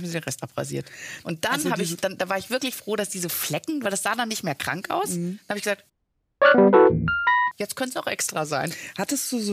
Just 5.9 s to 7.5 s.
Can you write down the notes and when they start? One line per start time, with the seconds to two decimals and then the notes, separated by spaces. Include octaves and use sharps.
6.42 C#5 D5 D6 F6 F#6
6.54 G3 B3
6.73 E4 F#4 A4 B4
6.90 A1 D#2
7.08 F6
7.27 B5 A#6